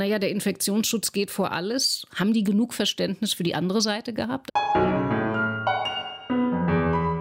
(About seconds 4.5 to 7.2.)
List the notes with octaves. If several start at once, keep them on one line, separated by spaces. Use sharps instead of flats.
G#5
B1
C#3
A2
F6
F#5
F7
B3
F2
E2
B5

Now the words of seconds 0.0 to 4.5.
naja, der Infektionsschutz geht vor alles, haben die genug Verständnis für die andere Seite gehabt?